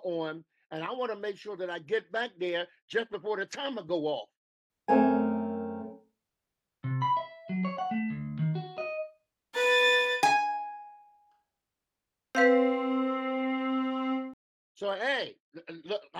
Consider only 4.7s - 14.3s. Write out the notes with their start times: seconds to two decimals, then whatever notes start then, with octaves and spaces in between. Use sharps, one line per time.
4.88 F#2 A3 C4 A#4 G#5
6.84 C3
7.02 B5
7.17 E5
7.49 F#3
7.65 C#5
7.78 F#5
7.91 A3
8.10 D2
8.39 D#3
8.55 F#4
8.78 D#5
9.55 B4 A6
10.23 G#5
12.35 C4 B4 F5 G6